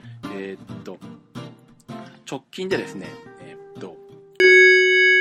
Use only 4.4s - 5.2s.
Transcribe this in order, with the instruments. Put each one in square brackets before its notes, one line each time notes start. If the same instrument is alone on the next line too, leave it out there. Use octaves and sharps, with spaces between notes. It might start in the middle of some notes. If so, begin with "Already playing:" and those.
Already playing: [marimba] F#4 [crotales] G#6 C#7 F#7